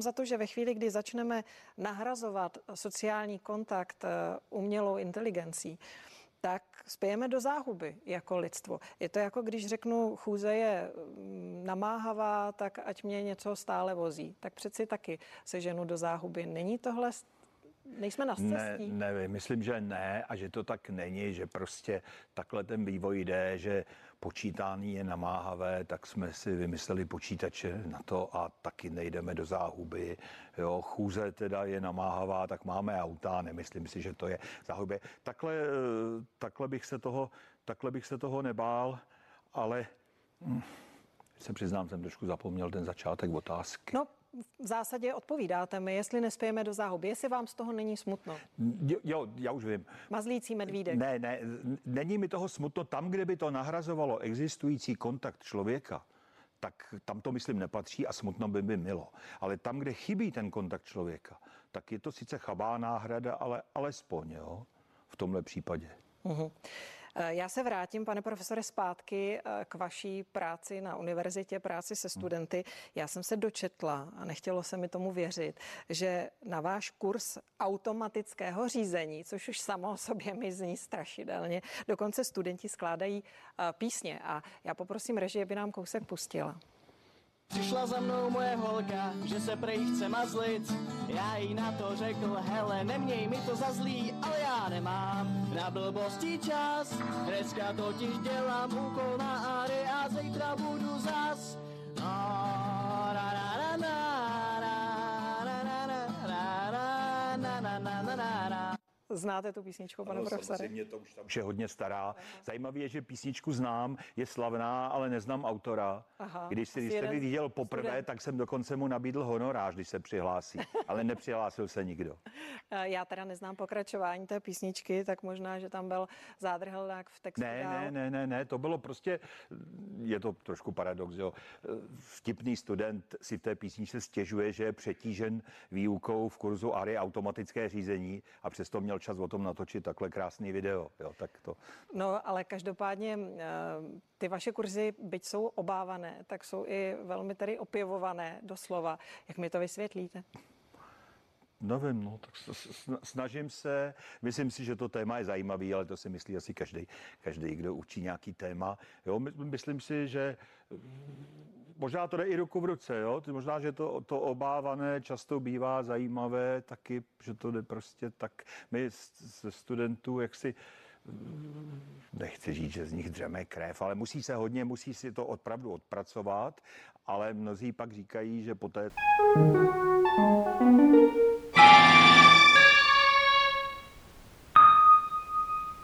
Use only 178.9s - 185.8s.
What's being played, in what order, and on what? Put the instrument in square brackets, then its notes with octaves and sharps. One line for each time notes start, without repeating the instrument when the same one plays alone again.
[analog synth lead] G#5
G#4
D#3
F#4
A5
G#3
F#4
B3
D4
A#4
[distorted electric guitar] E2 F4 [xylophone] G#5 E6 B6 [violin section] D6 A6
[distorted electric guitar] C#5 [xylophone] G#6
[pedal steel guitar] D#6